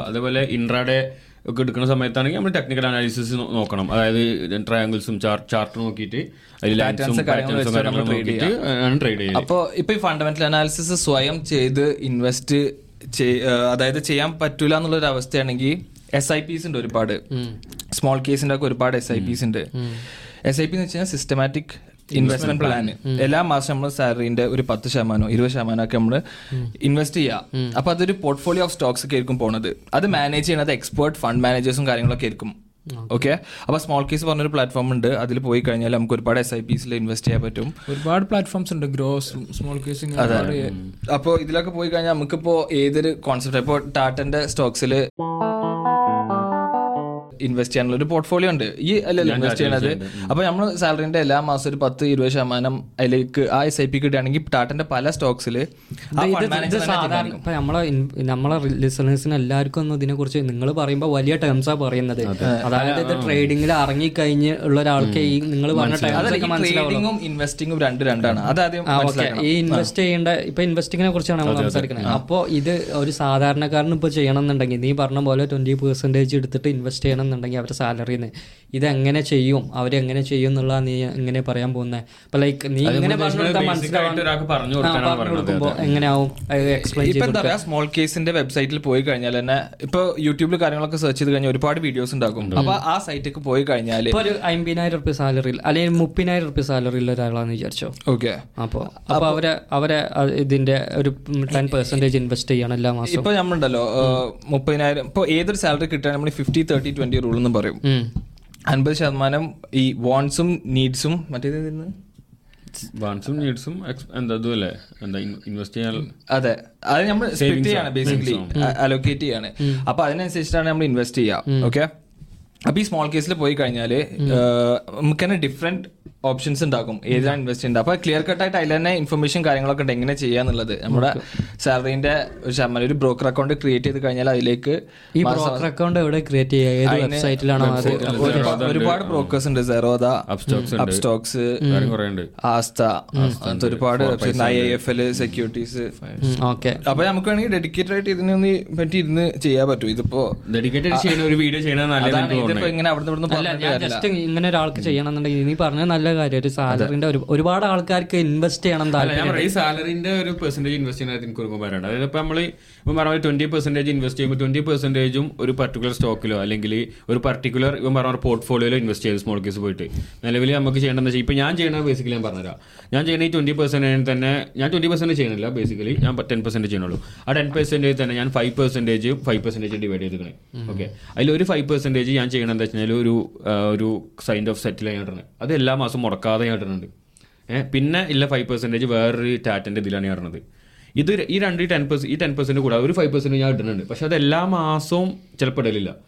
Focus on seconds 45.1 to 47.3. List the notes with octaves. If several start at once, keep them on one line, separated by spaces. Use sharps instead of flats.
E3
A3
E3
B3
A2
G3
D4
B3
D3